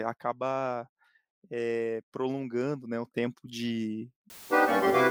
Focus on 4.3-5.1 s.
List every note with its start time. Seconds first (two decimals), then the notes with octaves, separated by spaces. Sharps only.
4.51 B3 D4 D#4 G4 B4 C5
4.68 G2 A#3 C#4 D5 C#6
4.82 F#2 A2 G3 G4 C6
4.94 C3 E4 F#4 B4 F5 D6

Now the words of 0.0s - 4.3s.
Acaba é, prolongando né, o tempo de